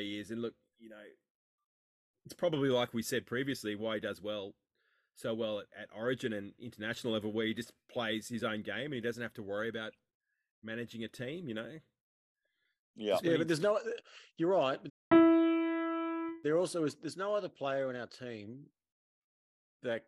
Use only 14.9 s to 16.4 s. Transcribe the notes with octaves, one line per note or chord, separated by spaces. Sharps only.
E4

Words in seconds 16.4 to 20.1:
there also is. There's no other player in our team that